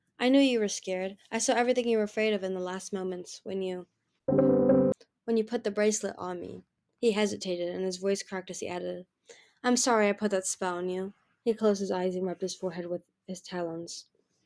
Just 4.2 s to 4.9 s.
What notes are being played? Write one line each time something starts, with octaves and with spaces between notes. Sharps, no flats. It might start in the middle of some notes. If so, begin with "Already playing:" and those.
D3 G3 C4
C4
B3
B3
D3 G3 C4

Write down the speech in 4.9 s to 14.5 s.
when you put the bracelet on me. He hesitated, and his voice cracked as he added, I'm sorry I put that spell on you. He closed his eyes and rubbed his forehead with his talons.